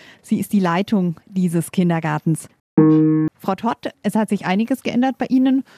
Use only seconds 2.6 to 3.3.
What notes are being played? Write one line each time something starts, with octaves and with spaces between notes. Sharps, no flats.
D#3